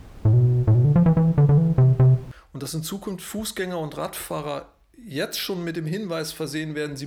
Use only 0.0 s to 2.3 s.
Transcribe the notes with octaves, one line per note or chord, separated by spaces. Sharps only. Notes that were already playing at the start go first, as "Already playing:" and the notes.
A2
B2
A2
B2
D3
F3
E3
E3
D3
D3
E3
C3
C3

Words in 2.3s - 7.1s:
und dass in Zukunft Fußgänger und Radfahrer jetzt schon mit dem Hinweis versehen werden, sie